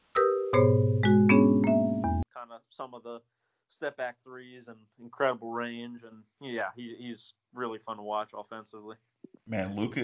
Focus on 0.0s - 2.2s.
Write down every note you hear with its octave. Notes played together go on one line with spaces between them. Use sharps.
G4 A#4 B4 D#6 E6
G#2 B2 B3 G#4 C5 C#5
G#3 F#4
B3 C#4 D4 G#4 C#5
A#3 E5
E2